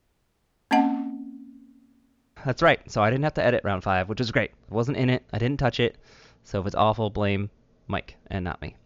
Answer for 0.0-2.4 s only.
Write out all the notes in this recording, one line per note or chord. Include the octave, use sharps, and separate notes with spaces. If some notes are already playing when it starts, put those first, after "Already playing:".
A#3 C4 C#4 D#5 F#5 A5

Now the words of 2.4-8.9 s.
That's right. So I didn't have to edit round five, which was great. I wasn't in it. I didn't touch it. So if it's awful, blame Mike and not me.